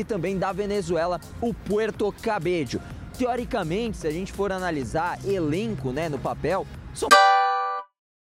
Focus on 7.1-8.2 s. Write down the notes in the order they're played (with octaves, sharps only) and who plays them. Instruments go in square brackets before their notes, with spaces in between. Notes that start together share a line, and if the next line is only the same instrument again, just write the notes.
[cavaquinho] B4 D5 G5